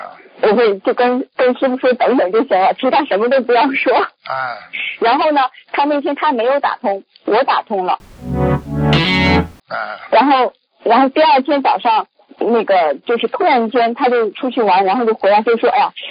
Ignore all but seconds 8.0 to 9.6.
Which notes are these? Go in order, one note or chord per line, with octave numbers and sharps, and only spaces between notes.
D2 C#3 F#3 B3
D2 D3 A3 C#4
E3
E2 D3 F#3 A3 C#4